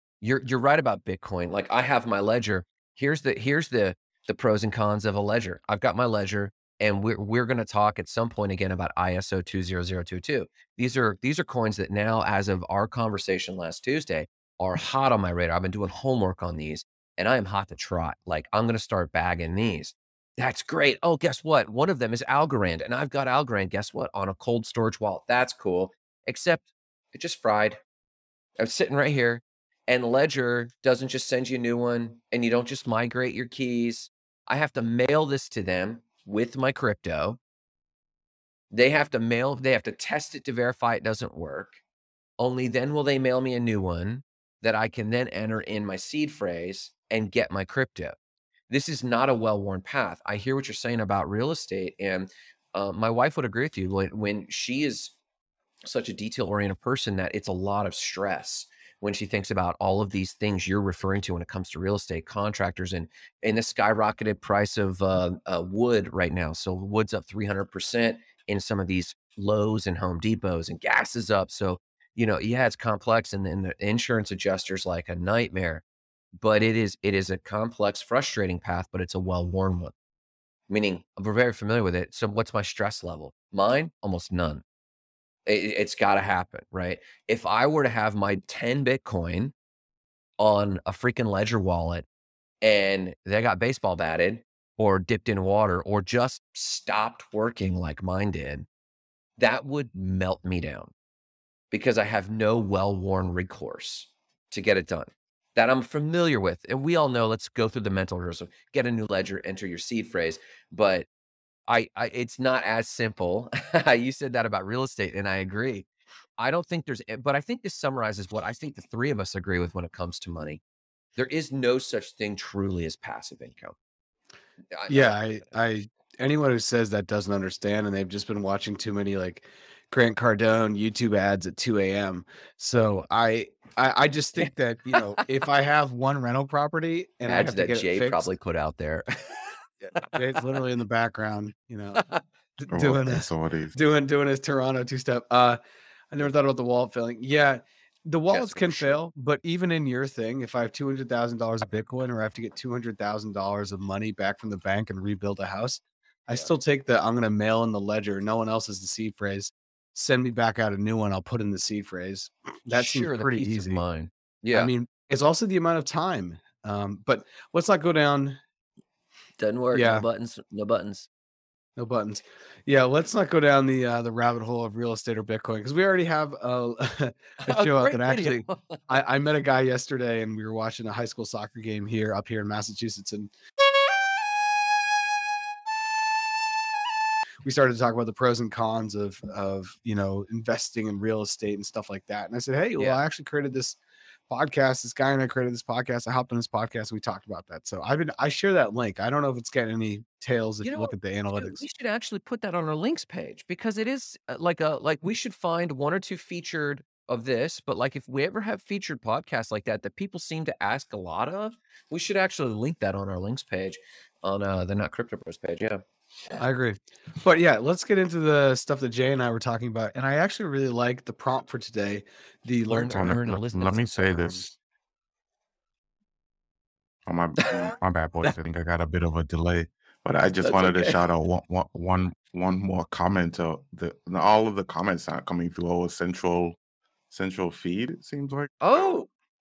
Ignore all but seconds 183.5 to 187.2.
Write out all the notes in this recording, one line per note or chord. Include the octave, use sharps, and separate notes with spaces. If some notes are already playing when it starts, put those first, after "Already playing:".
C#5
C#5
G5
A5
G#5
A5
G#5
B5
A5